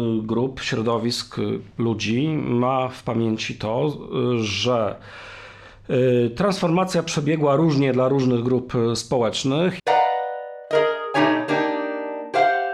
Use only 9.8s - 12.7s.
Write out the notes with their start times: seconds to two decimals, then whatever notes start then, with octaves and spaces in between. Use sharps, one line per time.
9.87 B4 D5 D#5 F5 F#5 A#5
10.71 G#4 A#4 D#5
11.14 B2 A3 D#4 G4 C#5 G#5
11.48 A#3 D4 D#4 G4
12.34 G4 C5 F5 F#5